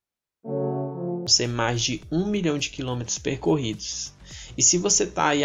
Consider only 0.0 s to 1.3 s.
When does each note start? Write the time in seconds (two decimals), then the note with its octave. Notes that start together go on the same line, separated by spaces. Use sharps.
0.45 C#3 F#3 A3
0.94 F3